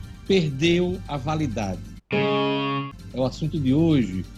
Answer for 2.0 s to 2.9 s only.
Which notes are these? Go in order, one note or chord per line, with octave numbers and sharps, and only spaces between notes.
C#3 G#3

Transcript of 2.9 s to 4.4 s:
É o assunto de hoje